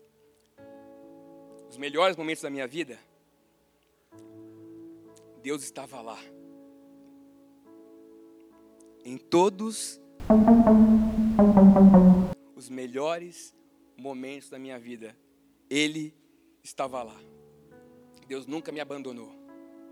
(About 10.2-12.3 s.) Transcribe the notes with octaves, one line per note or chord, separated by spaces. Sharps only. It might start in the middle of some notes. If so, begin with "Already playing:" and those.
A3
A#3
A3
G#3
G3
G3
F#3